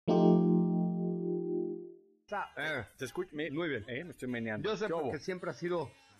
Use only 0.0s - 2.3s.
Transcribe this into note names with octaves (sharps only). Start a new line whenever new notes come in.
F3 A3 D#4 F4 G4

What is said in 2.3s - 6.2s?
Ta, eh, ¿Se escucha? Me, Muy bien. Eh, me estoy meneando. Yo sé ¿Qué porque siempre ha sido